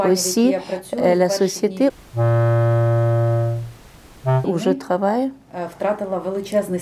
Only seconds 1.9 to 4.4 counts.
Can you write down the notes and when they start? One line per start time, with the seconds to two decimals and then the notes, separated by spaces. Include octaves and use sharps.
2.16 A#2
4.26 C3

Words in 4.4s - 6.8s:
où je travaille a